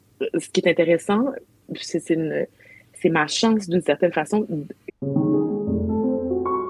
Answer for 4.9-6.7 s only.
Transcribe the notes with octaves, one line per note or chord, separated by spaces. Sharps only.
C#3
D#3
G#4
G#3
F1
A4
C4
F#4
C#6